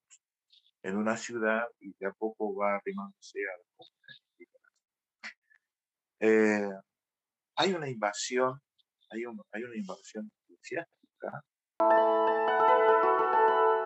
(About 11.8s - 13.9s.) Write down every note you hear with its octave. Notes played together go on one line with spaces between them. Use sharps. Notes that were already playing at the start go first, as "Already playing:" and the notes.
Already playing: A3 E4
A5
B5
A5
F#5
A4
B4
A4
F#4
A4
A5
B5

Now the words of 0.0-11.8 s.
en una ciudad y de a poco va arrimándose a las comunidades eh, hay una invasión, hay, hay una invasión eclesiástica